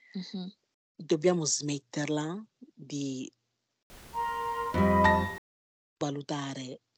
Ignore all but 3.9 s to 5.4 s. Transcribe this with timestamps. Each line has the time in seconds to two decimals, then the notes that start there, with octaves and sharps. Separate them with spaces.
4.14 A#4 A#5 C6
4.74 F2 G3 D#5 B5
5.04 A5 A#6